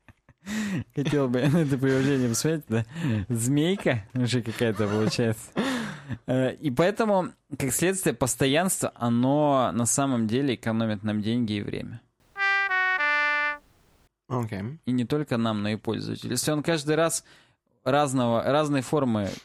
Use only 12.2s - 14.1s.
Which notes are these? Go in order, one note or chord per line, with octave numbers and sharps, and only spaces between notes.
G4
F#4
D4